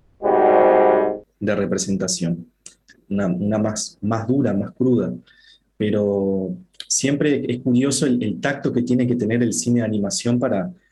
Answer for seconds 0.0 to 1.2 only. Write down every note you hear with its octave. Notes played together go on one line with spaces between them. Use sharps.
C2 G#2 B2 G3 F#4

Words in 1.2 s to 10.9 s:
representación una, más, más dura, más cruda, pero siempre es curioso el, tacto que tiene que tener el cine de animación para,